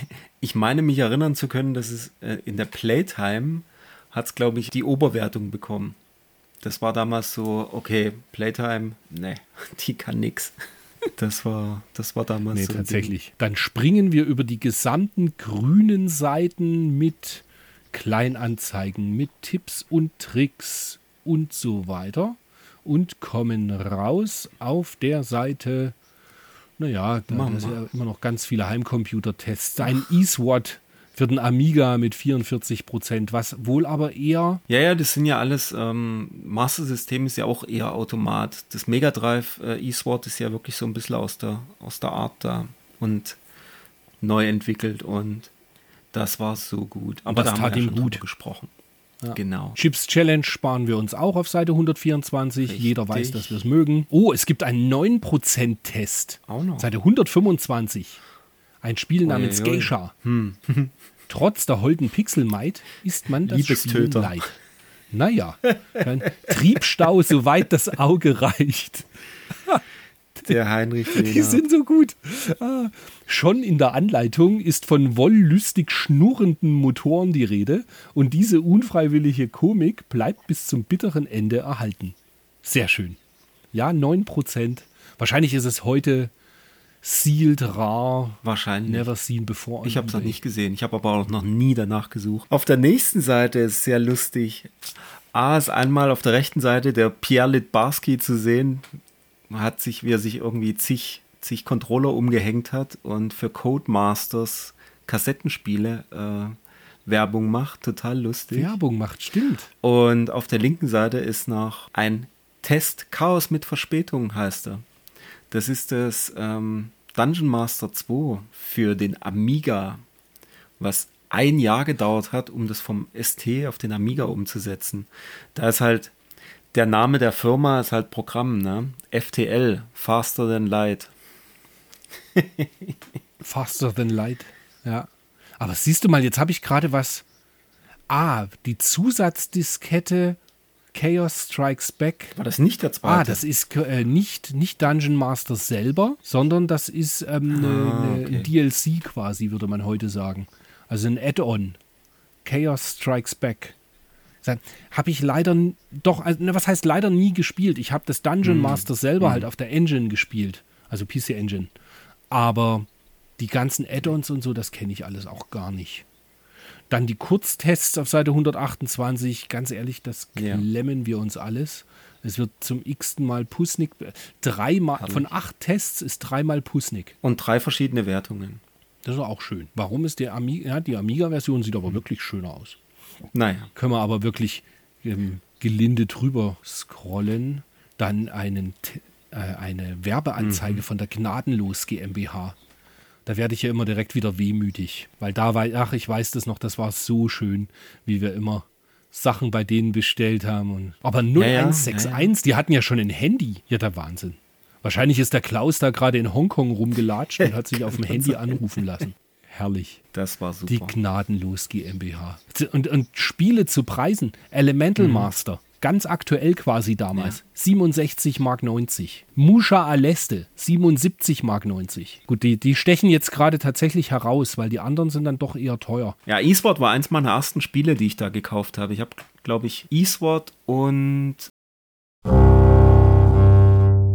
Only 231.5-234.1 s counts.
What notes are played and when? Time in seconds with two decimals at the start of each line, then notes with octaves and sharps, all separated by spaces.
232.27 C2 G2
233.31 G2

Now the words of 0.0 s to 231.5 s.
Ich meine mich erinnern zu können, dass es äh, in der Playtime hat es, glaube ich, die Oberwertung bekommen. Das war damals so, okay, Playtime, ne, die kann nix. Das war, das war damals Nee, so tatsächlich. Dann springen wir über die gesamten grünen Seiten mit Kleinanzeigen, mit Tipps und Tricks und so weiter und kommen raus auf der Seite. Naja, da Machen sind wir. ja immer noch ganz viele Heimcomputer-Tests. Ein eSWAT für den Amiga mit 44 Prozent, was wohl aber eher Ja, ja, das sind ja alles, ähm, Master System ist ja auch eher Automat. Das Mega Drive äh, eSword ist ja wirklich so ein bisschen aus der, aus der Art da und neu entwickelt und das war so gut. Aber das da tat ihm gut. gesprochen. Ja. Genau. Chips Challenge sparen wir uns auch auf Seite 124. Richtig. Jeder weiß, dass wir es mögen. Oh, es gibt einen 9%-Test. Auch noch. Seite 125. Ein Spiel namens Uiuiui. Geisha. Trotz der holden Pixelmaid ist man das Spiel leid. Naja, Triebstau, soweit das Auge reicht. Der Heinrich Die Lehner. sind so gut. Ah, schon in der Anleitung ist von wollüstig schnurrenden Motoren die Rede und diese unfreiwillige Komik bleibt bis zum bitteren Ende erhalten. Sehr schön. Ja, 9%. Wahrscheinlich ist es heute sealed, rar, Wahrscheinlich. never seen before. Ich habe es noch nicht gesehen. Ich habe aber auch noch nie danach gesucht. Auf der nächsten Seite ist sehr lustig. A ist einmal auf der rechten Seite der Pierre Litbarski zu sehen. Hat sich, wie er sich irgendwie zig, zig Controller umgehängt hat und für Codemasters Kassettenspiele äh, Werbung macht. Total lustig. Werbung macht, stimmt. Und auf der linken Seite ist noch ein Test Chaos mit Verspätung heißt er. Das ist das ähm, Dungeon Master 2 für den Amiga, was ein Jahr gedauert hat, um das vom ST auf den Amiga umzusetzen. Da ist halt der Name der Firma ist halt Programm, ne? FTL, Faster Than Light. Faster than light. Ja. Aber siehst du mal, jetzt habe ich gerade was. Ah, die Zusatzdiskette Chaos Strikes Back. War das nicht der zweite? Ah, das ist äh, nicht, nicht Dungeon Master selber, sondern das ist ähm, ne, Ah, ne- okay. ein DLC quasi, würde man heute sagen. Also ein Add-on. Chaos Strikes Back. Habe ich leider doch, also, ne, was heißt leider nie gespielt. Ich habe das Dungeon Hm. Master selber halt auf der Engine gespielt, also PC Engine. Aber die ganzen Add-ons und so, das kenne ich alles auch gar nicht. Dann die Kurztests auf Seite 128. Ganz ehrlich, das Ja. klemmen wir uns alles. Es wird zum x-ten Mal Pusnik. Dreimal, von acht Tests ist dreimal Pusnik. Und drei verschiedene Wertungen. Das ist auch schön. Warum ist der Amiga? Ja, die Amiga-Version sieht aber wirklich schöner aus. Naja. Können wir aber wirklich ähm, gelinde drüber scrollen. Dann einen, äh, eine Werbeanzeige von der Gnadenlos GmbH. Da werde ich ja immer direkt wieder wehmütig, weil da war, ach, ich weiß das noch, das war so schön, wie wir immer Sachen bei denen bestellt haben. Und, aber ja, 0161, die hatten ja schon ein Handy. Ja, der Wahnsinn. Wahrscheinlich ist der Klaus da gerade in Hongkong rumgelatscht und hat sich auf dem Handy anrufen lassen. Herrlich. Das war super. Die Gnadenlos GmbH. Und, und Spiele zu Preisen. Elemental Mhm. Master. Ganz aktuell quasi damals. 67 Mark 90. Musha Aleste. 77 Mark 90. Gut, die, die stechen jetzt gerade tatsächlich heraus, weil die anderen sind dann doch eher teuer. Ja, eSword war eins meiner ersten Spiele, die ich da gekauft habe. Ich habe, glaube ich, eSword und